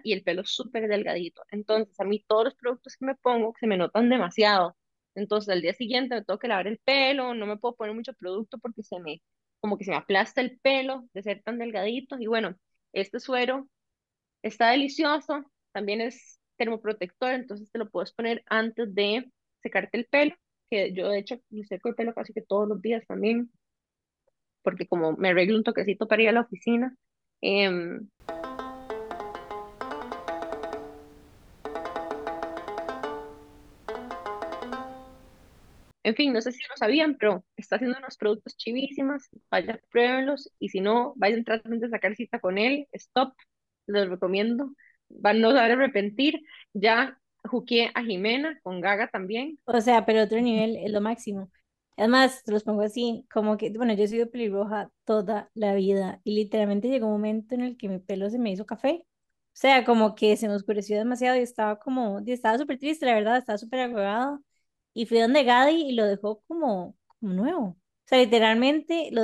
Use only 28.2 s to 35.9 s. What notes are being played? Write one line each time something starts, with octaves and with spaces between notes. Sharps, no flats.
E3
C4
C4
A3
F3
G#3
F3
G#3
C4
D3 D4
B3
F3
E3
E3
D3
E3
D3
D3
E3
F3
E3
D3
E3
E3
F3
G#3
E3
C4
D3 D4
A3
B3
F3
G#3
E3
F3
B3
C4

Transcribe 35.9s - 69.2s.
en fin, no sé si lo sabían, pero está haciendo unos productos chivísimos. Vayan, pruébenlos. Y si no, vayan, traten de sacar cita con él. Stop, les recomiendo. Van no a arrepentir. Ya juqué a Jimena con Gaga también. O sea, pero otro nivel es lo máximo. Además, te los pongo así, como que, bueno, yo he sido pelirroja toda la vida y literalmente llegó un momento en el que mi pelo se me hizo café. O sea, como que se me oscureció demasiado y estaba como, y estaba súper triste, la verdad, estaba súper agregada y fui donde Gadi y lo dejó como, como nuevo. O sea, literalmente lo